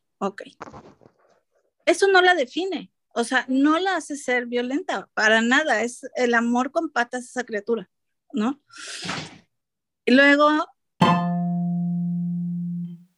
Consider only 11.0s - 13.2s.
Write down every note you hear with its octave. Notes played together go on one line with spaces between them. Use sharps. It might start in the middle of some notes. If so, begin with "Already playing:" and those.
F3 A5 C6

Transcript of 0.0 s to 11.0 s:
Ok. Eso no la define. O sea, no la hace ser violenta, para nada. Es el amor con patas esa criatura, ¿no? Y luego